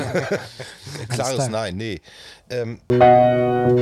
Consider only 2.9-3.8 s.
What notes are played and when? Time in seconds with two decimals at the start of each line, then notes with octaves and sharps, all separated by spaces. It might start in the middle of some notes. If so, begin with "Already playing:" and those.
Already playing: B2
3.01 D#5 F#5
3.65 B2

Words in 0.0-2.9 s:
Klares Nein, nee. Ähm,